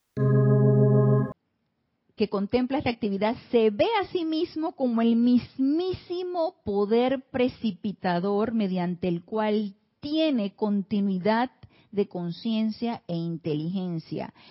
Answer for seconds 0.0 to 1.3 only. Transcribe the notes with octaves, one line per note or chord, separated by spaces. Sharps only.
C3 G#3